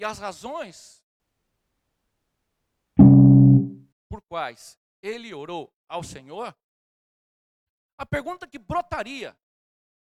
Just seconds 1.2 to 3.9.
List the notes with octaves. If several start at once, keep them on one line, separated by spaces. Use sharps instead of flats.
C3 G3 C#4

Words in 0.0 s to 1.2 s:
as razões